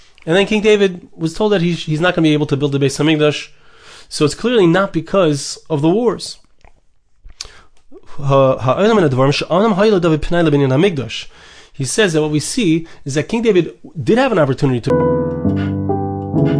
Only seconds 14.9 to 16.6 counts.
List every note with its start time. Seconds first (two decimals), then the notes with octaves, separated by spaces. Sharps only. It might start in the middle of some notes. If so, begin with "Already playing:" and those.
Already playing: E2 D3 B4
15.00 B4
15.45 G2 D3
15.89 G4
16.33 D2 C#3 E3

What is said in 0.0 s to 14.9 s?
And then King David was told that he's, he's not going to be able to build the Beis Hamikdash. So it's clearly not because of the wars. He says that what we see is that King David did have an opportunity to